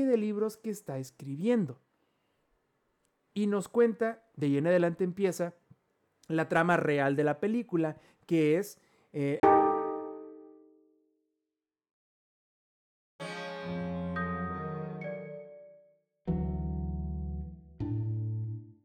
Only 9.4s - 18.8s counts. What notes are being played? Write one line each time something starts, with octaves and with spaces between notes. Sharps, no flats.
D#4 G4 A4
F3 G#3 C#4
F2
F#3 A4 D#6 G6 A#6
D#3
D5 C#7
D2 E3 F#3
A2 D4